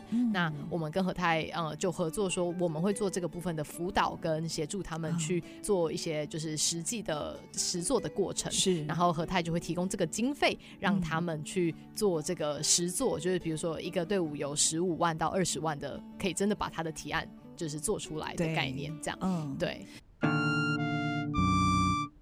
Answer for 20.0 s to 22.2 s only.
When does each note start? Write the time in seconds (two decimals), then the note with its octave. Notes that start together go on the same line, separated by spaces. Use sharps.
20.23 A#2 D3 D#3 F6
20.78 F5
21.36 B1 F#2 D6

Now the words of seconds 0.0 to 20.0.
嗯、那我们跟和泰呃就合作说，我们会做这个部分的辅导跟协助他们去。做一些就是实际的实作的过程，是，然后和泰就会提供这个经费，让他们去做这个实作，嗯、就是比如说一个队伍有十五万到二十万的，可以真的把他的提案。就是做出来的概念，这样，嗯，对。